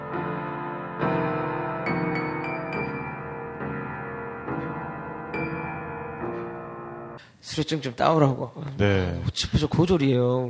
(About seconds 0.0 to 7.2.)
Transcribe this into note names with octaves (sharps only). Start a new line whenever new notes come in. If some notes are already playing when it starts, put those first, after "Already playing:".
Already playing: F1 F2 D3
F1 F2 D3
G1 F2 C3 D#3
G1 F2 C3 D#3 C#7
C#7
D7
E1 D#2 C#3 D7
E1 D#2 C#3
F1 D#2 C#3 E3
F1 D#2 C#3 E3 D7
A#1 A#2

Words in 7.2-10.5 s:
수료증 좀 따오라고. 네. 저 고졸이에요.